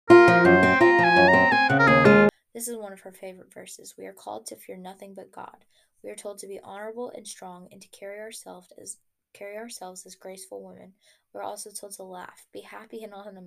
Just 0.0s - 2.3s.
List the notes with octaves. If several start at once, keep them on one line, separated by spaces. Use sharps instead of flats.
F4 A#4
F3
F#2 C5
C4
F4 A#5
F3
G#5
F#2
A#5
C4
C4 G#5
C#3 F#5
A#4
D#2 G#4
G#3 F4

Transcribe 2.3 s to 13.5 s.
This is one of her favorite verses. We are called to fear nothing but God. We are told to be honorable and strong and to carry ourselves as carry ourselves as graceful women. We are also told to laugh, be happy and